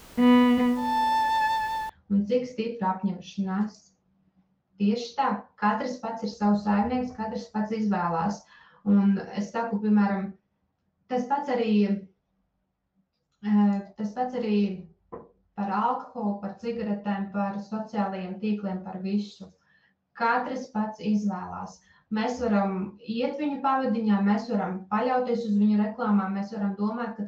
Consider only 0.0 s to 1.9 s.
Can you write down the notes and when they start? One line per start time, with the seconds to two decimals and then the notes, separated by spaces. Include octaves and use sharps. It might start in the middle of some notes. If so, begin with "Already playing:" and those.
0.20 B3
0.82 A5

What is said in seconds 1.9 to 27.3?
un cik stipra apņemšanās. Tieši tā, katrs pats ir savs saimnieks, katrs pats izvēlās. Un es saku, piemēram, tas pats arī, tas pats arī par alkoholu, par cigaretēm, par sociālajiem tīkliem, par visu. Katrs pats izvēlās. Mēs varam iet viņu pavadiņā, mēs varam paļauties uz viņu reklāmām, mēs varam domāt, ka